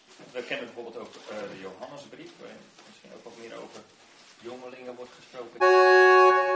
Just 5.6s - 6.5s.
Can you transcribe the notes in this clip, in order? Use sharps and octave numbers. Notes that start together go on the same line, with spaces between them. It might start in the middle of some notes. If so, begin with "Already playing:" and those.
F#4 C#5 G#5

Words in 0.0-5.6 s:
We kennen bijvoorbeeld ook de Johannesbrief, waar misschien ook wat meer over jongelingen wordt gesproken.